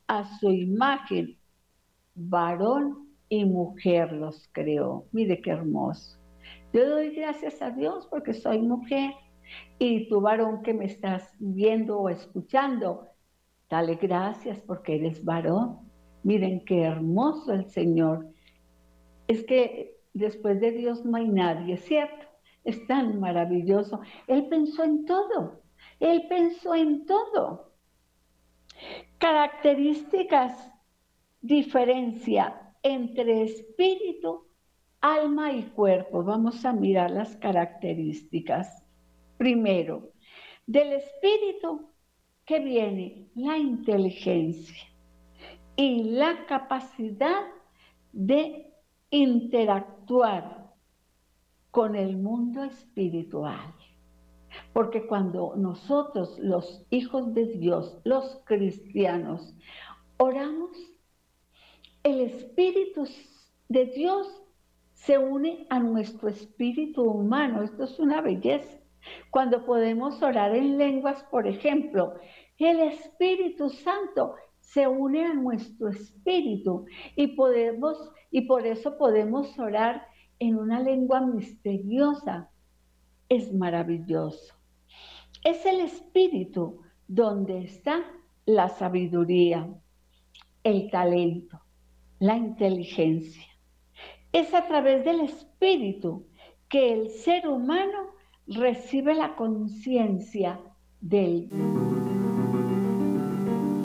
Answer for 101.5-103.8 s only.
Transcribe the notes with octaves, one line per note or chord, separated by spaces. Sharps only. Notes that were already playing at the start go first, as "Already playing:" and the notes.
Already playing: D#3 G3
A#3
B2
B2
G3
A#3
B2
B2
G3
A#3
D4
D3
G3
A#3
D4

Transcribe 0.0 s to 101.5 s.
a su imagen, varón y mujer los creó. Mire qué hermoso. Yo doy gracias a Dios porque soy mujer y tu varón que me estás viendo o escuchando, dale gracias porque eres varón. Miren qué hermoso el Señor. Es que después de Dios no hay nadie, ¿cierto? Es tan maravilloso. Él pensó en todo. Él pensó en todo. Características, diferencia entre espíritu, alma y cuerpo. Vamos a mirar las características. Primero, del espíritu que viene la inteligencia y la capacidad de interactuar con el mundo espiritual. Porque cuando nosotros, los hijos de Dios, los cristianos, oramos, el Espíritu de Dios se une a nuestro espíritu humano. Esto es una belleza. Cuando podemos orar en lenguas, por ejemplo, el Espíritu Santo se une a nuestro espíritu y podemos y por eso podemos orar en una lengua misteriosa es maravilloso. Es el espíritu donde está la sabiduría, el talento, la inteligencia. Es a través del espíritu que el ser humano recibe la conciencia del